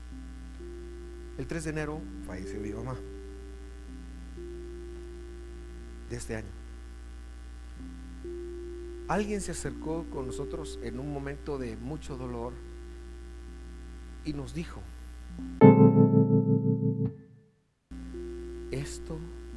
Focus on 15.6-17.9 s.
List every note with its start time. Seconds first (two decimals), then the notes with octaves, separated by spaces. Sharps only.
15.61 A#2 D3 F#3 G#3 C4 A4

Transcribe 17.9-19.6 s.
esto